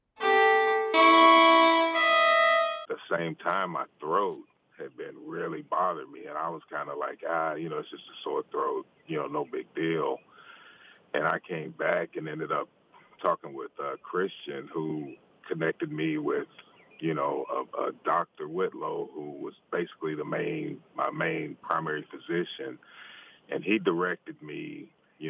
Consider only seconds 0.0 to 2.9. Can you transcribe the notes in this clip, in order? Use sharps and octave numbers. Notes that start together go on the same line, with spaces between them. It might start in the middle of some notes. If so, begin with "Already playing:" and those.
G4 A4
E4 C#6
D#5 E5